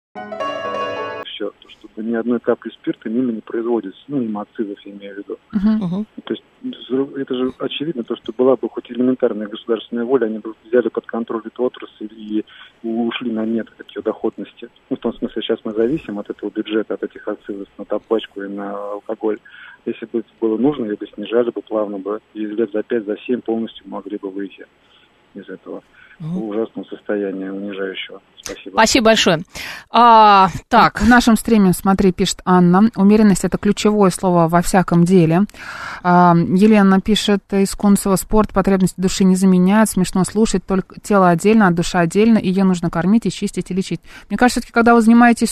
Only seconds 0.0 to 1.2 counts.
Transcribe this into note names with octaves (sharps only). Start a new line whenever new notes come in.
G#3 F#5
E5
D4 C#5
D5
G#3 B4
C#5
B4
D4
A4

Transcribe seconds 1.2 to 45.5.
все, то, чтобы ни одной капли спирта мимо не производится, ну, мимо акцизов, я имею в виду. Мгм. То есть это же очевидно, то, что была бы хоть элементарная государственная воля, они бы взяли под контроль эту отрасль и ушли на нет от ее доходности. Ну, в том смысле, сейчас мы зависим от этого бюджета, от этих акцизов на табачку и на алкоголь. Если бы это было нужно, ее бы снижали бы плавно бы, и лет за пять, за семь полностью могли бы выйти из этого ужасного состояния, унижающего. Спасибо. Спасибо большое. А, так. В нашем стриме, смотри, пишет Анна, умеренность это ключевое слово во всяком деле. А, Елена пишет из Кунцева, спорт потребности души не заменяет, смешно слушать, только тело отдельно, а душа отдельно, ее нужно кормить и чистить и лечить. Мне кажется, все-таки, когда вы занимаетесь